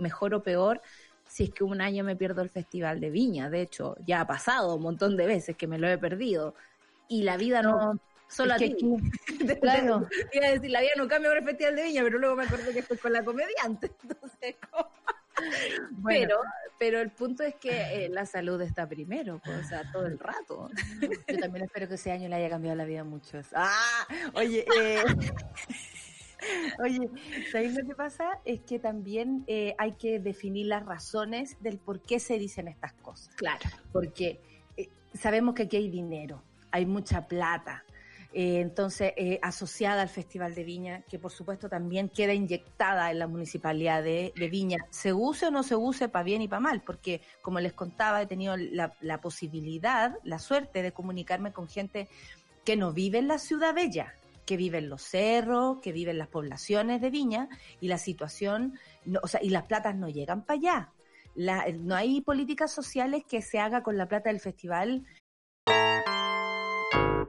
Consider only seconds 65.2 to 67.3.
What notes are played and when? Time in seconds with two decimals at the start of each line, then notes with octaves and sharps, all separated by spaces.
65.67 A2 E4 A4 E5 A#5
66.06 G3 C6
66.91 G#1 C#3 C#5